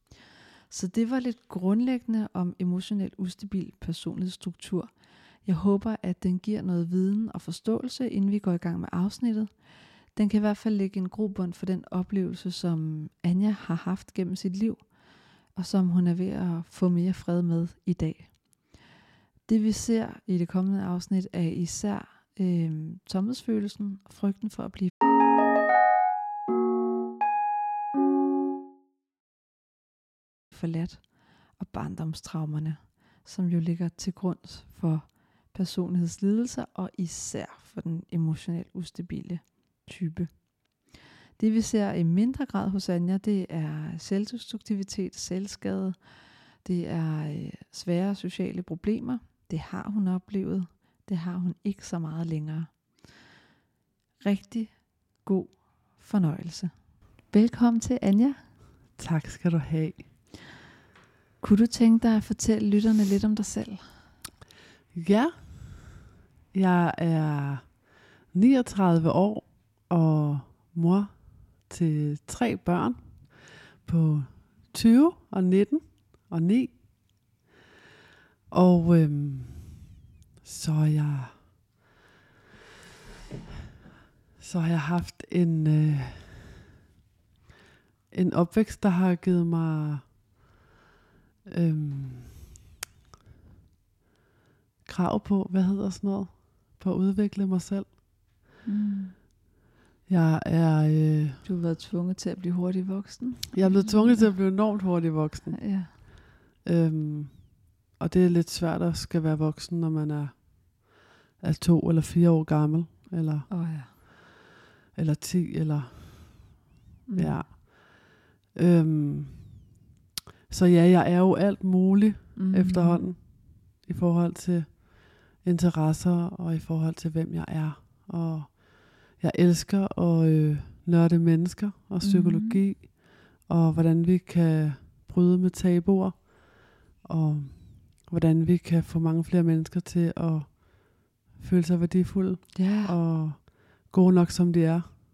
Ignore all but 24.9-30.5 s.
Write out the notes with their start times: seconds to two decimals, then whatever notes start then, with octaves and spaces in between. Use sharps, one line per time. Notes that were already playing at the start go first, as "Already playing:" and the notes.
25.01 A#3 C#4 G#4 A#5
25.20 G#5
25.38 D#5
25.56 D#5
25.69 F#5
25.75 G#5
26.48 A#3 F#4
27.21 G#5
27.94 C#4 F#4